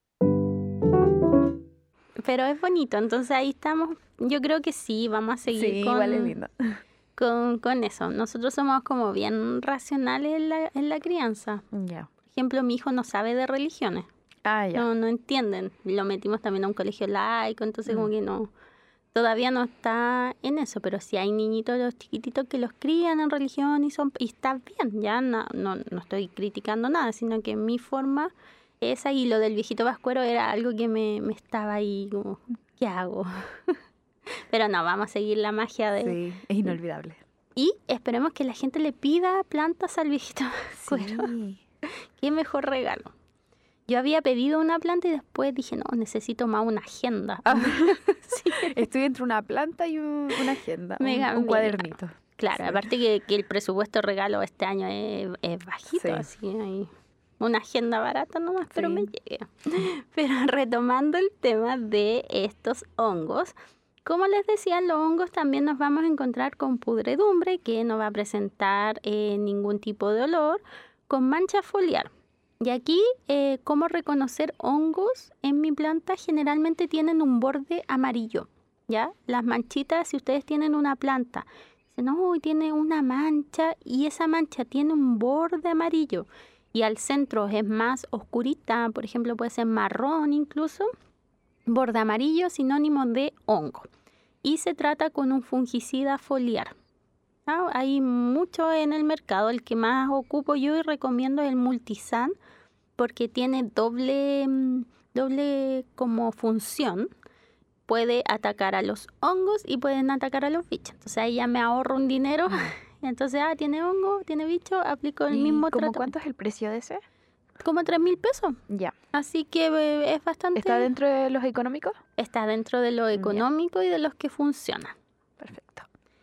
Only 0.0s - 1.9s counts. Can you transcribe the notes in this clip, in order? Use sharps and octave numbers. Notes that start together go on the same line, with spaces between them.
G2 D3 G3 B3 B4
E2 D3 G3 A4
F#4
G4
E4
C#4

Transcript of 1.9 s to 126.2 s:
Pero es bonito, entonces ahí estamos. Yo creo que sí, vamos a seguir Sí, con, igual es lindo. con, con eso. Nosotros somos como bien racionales en la, en la crianza. Ya. Por ejemplo, mi hijo no sabe de religiones. Ah, ya. No, no entienden. Lo metimos también a un colegio laico, entonces como Mm. que no, todavía no está en eso, pero sí hay niñitos, los chiquititos que los crían en religión y son y está bien, ya no, no, no estoy criticando nada, sino que mi forma esa y lo del viejito vascuero era algo que me, me estaba ahí como, ¿qué hago? pero no, vamos a seguir la magia de... Sí, es inolvidable. Y esperemos que la gente le pida plantas al viejito vascuero. Sí. Qué mejor regalo. Yo había pedido una planta y después dije, no, necesito más una agenda. Ah. Sí, Estoy entre una planta y un- una agenda, un- Mega, un, mega. cuadernito. claro, Sí. aparte que, que el presupuesto regalo este año es, es bajito, Sí. así hay una agenda barata nomás, pero me llegue. Pero retomando el tema de estos hongos, como les decía, los hongos también nos vamos a encontrar con pudredumbre que no va a presentar eh, ningún tipo de olor, con mancha foliar. Y aquí, eh, ¿cómo reconocer hongos en mi planta? Generalmente tienen un borde amarillo, ¿ya? Las manchitas, si ustedes tienen una planta, dicen, no, tiene una mancha y esa mancha tiene un borde amarillo y al centro es más oscurita, por ejemplo, puede ser marrón incluso, borde amarillo, sinónimo de hongo. Y se trata con un fungicida foliar. Hay mucho en el mercado, el que más ocupo yo y recomiendo es el Multisan porque tiene doble, mm, doble como función. Puede atacar a los hongos y pueden atacar a los bichos. Entonces ahí ya me ahorro un dinero. Y Entonces, ah, tiene hongo, tiene bicho, aplico el ¿Y mismo tratamiento. cuánto es el precio de ese? Como 3 mil pesos. Ya. Así que eh, es bastante... ¿Está dentro de los económicos? está dentro de lo económico y de los que funcionan. Perfecto.